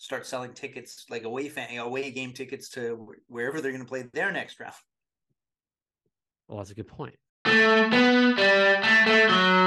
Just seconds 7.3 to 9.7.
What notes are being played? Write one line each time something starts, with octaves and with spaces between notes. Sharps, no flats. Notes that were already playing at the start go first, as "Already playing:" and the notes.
A3
B3
G3
A3
A3
F#3